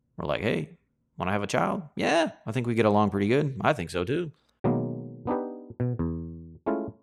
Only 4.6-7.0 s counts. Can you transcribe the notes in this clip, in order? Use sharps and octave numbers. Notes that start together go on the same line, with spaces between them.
B2 D#3 F#3 G#3 A#3 B3
B3 D4 D#4 G4 B4
B2
E2
G#3 A3 C#4 E4 F4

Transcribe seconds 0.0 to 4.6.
we're like, hey, want to have a child? Yeah, I think we get along pretty good. I think so too.